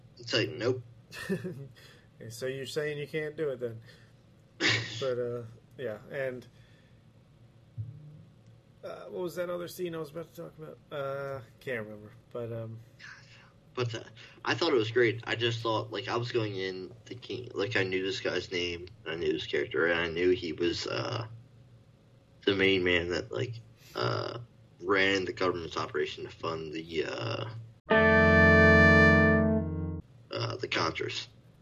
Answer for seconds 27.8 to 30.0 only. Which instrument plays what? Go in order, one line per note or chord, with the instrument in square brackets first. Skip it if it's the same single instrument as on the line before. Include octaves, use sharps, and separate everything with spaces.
[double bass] F2 D#3 [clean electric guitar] A3 [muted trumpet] D5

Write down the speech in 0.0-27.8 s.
It's like, nope. So you're saying you can't do it then? But uh, yeah, and uh, what was that other scene I was about to talk about? Uh, can't remember. But um, But uh, I thought it was great. I just thought, like, I was going in thinking, like, I knew this guy's name, and I knew his character, and I knew he was uh, the main man that, like, uh, ran the government's operation to fund the uh,